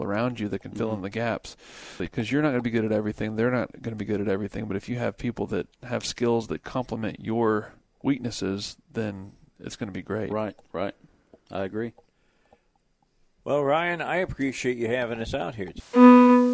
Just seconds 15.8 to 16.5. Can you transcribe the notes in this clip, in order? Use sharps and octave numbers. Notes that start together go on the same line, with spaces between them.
B3